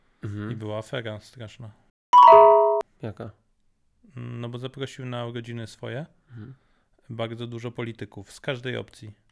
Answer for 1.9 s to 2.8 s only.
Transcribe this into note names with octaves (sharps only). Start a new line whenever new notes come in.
G#4 E5 A#5 B5 C#6